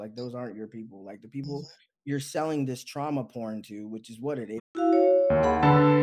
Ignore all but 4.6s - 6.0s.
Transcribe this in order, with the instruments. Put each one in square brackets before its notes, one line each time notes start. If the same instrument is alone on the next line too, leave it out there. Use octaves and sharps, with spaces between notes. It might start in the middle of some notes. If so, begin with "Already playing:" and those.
[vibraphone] E4 F#4 F5
C#5
[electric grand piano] D#2
[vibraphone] G#4 F#5 B5
[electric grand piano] D3 A4 A5 [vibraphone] B4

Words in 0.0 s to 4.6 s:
Like those aren't your people. Like the people mm-hmm. you're selling this trauma porn to, which is what it is.